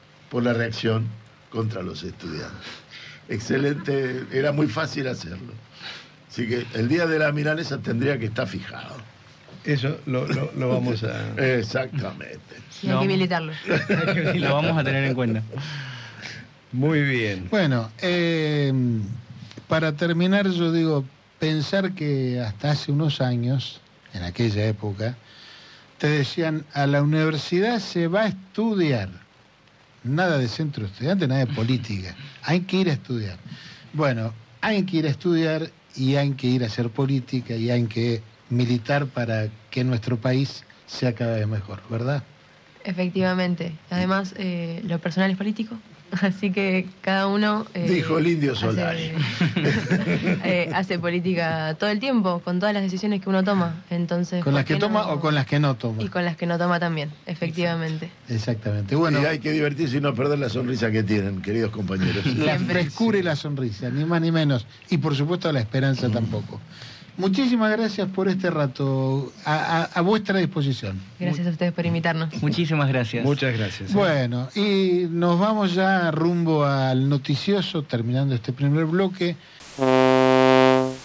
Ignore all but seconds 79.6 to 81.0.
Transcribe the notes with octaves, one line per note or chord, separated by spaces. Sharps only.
C3